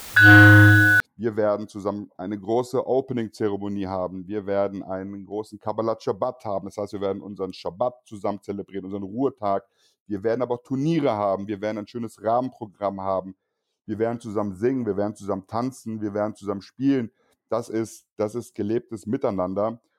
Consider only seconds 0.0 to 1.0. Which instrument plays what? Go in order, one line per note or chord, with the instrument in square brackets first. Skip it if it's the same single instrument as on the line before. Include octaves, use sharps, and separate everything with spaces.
[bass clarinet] G#2 [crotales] F#6 G#6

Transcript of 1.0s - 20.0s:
Wir werden zusammen eine große Opening-Zeremonie haben. Wir werden einen großen Kabbalat Shabbat haben. Das heißt, wir werden unseren Shabbat zusammen zelebrieren, unseren Ruhetag. Wir werden aber Turniere haben. Wir werden ein schönes Rahmenprogramm haben. Wir werden zusammen singen. Wir werden zusammen tanzen. Wir werden zusammen spielen. Das ist, das ist gelebtes Miteinander.